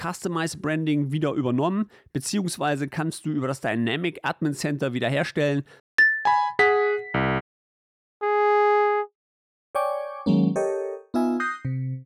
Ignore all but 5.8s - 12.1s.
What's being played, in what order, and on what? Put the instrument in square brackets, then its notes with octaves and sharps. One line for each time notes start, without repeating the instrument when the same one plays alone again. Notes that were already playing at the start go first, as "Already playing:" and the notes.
[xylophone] A6
[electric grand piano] G#5 B5
G#4 F#5 B6
C2
[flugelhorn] G#4
[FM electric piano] C#5 D5 G5 G#5 C#6 D6
D#3 F#3 G#3 A#3 C#4
G4 A4 A#4 C#5 D#5
B3 D#4 F4 E5 G#5
D#6 F#6 G6 A#6 C7
C3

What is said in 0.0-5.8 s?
Customized Branding wieder übernommen, beziehungsweise kannst du über das Dynamic Admin Center wiederherstellen,